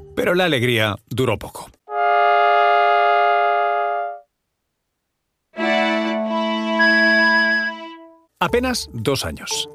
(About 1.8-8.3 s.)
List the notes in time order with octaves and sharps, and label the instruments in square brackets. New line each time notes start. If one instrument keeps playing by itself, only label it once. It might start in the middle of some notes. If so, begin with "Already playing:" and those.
[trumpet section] G#4 D5 F5
[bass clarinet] A3 [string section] E4 D5 F#5
[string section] E4
[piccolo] G#6